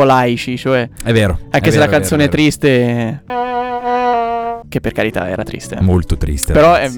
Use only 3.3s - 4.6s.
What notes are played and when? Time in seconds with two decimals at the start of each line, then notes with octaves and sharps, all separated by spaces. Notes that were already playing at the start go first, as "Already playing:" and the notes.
Already playing: B3
3.84 B3
4.13 A#3